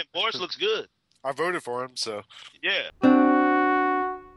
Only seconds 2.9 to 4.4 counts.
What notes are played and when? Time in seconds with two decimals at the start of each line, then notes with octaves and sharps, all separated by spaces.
3.03 C4 D4 F#4